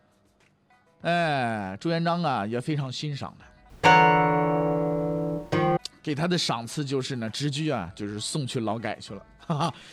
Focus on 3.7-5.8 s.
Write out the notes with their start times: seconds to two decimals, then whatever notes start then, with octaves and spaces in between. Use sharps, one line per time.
3.84 D3 E3 F4 A#4 C#5 F#5
5.52 D#3 F3